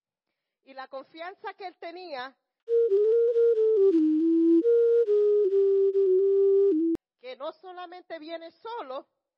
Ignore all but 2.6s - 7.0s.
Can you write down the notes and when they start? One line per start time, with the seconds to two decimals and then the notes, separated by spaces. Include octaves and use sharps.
2.69 A#4
2.90 G4
2.97 G#4
3.05 A4
3.12 A#4
3.28 B4
3.33 A#4
3.55 A4
3.77 G4
3.92 E4
3.98 D#4
4.20 E4
4.63 A#4
5.07 G#4
5.45 F#4
5.50 G4
5.93 G4
6.06 F#4
6.19 G4
6.72 D#4
6.80 E4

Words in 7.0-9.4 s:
que no solamente viene solo,